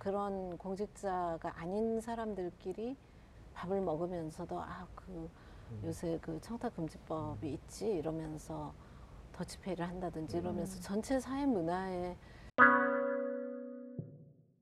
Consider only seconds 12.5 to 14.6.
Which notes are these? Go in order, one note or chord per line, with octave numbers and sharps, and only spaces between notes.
B3 C#4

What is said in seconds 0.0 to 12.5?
그런 공직자가 아닌 사람들끼리 밥을 먹으면서도 아그 요새 그 청탁금지법이 있지? 이러면서 더치페이를 한다든지 이러면서 전체 사회 문화에